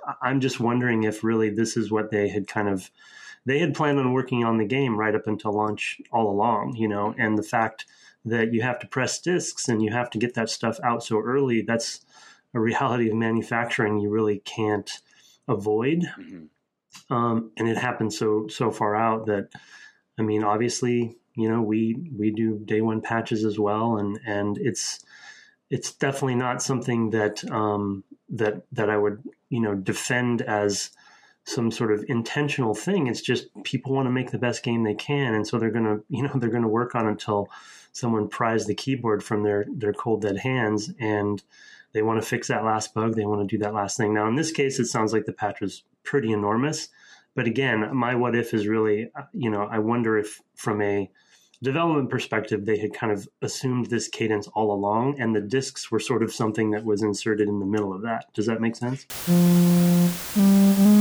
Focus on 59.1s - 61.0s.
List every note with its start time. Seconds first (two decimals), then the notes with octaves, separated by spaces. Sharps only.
59.27 F3
60.35 G#3
60.39 G3
60.77 G3
60.85 G#3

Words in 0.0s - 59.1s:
I'm just wondering if really this is what they had kind of they had planned on working on the game right up until launch all along, you know, and the fact that you have to press discs and you have to get that stuff out so early, that's a reality of manufacturing you really can't avoid. Mm-hmm. Um, and it happened so so far out that I mean, obviously, you know, we we do day one patches as well, and and it's it's definitely not something that um, that that I would you know defend as some sort of intentional thing. It's just people want to make the best game they can, and so they're gonna you know they're gonna work on until someone pries the keyboard from their their cold dead hands and they want to fix that last bug. They want to do that last thing. Now, in this case, it sounds like the patch was pretty enormous. But again, my what if is really, uh, you know, I wonder if from a development perspective, they had kind of assumed this cadence all along, and the discs were sort of something that was inserted in the middle of that. Does that make sense?